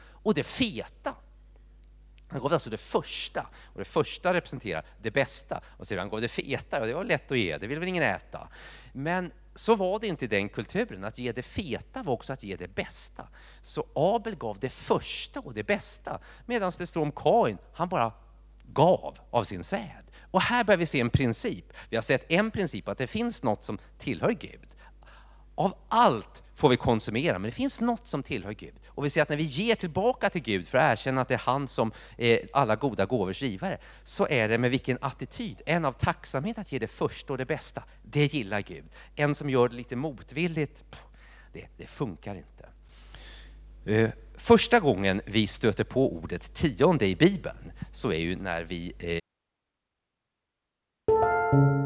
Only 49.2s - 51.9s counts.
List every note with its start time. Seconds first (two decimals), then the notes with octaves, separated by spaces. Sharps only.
51.08 A4
51.22 F5
51.53 C#3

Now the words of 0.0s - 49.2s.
och det feta. Han gav alltså det första, och det första representerar det bästa. Och så han gav det feta, och det var lätt att ge, det vill väl ingen äta. Men så var det inte i den kulturen, att ge det feta var också att ge det bästa. Så Abel gav det första och det bästa, medan det står om Kain, han bara gav av sin säd. Och här börjar vi se en princip. Vi har sett en princip, att det finns något som tillhör Gud. Av allt får vi konsumera, men det finns något som tillhör Gud. Och vi ser att när vi ger tillbaka till Gud för att erkänna att det är han som är alla goda gåvors givare, så är det med vilken attityd? En av tacksamhet att ge det första och det bästa, det gillar Gud. En som gör det lite motvilligt, det, det funkar inte. Eh, första gången vi stöter på ordet tionde i Bibeln så är ju när vi